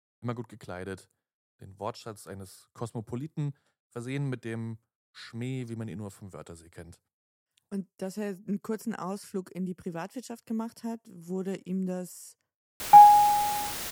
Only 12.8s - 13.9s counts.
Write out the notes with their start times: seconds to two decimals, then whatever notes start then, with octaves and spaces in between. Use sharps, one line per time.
12.93 G#5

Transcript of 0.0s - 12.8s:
immer gut gekleidet, den Wortschatz eines Kosmopoliten, versehen mit dem Schmäh, wie man ihn nur vom Wörthersee kennt. Und dass er einen kurzen Ausflug in die Privatwirtschaft gemacht hat, wurde ihm das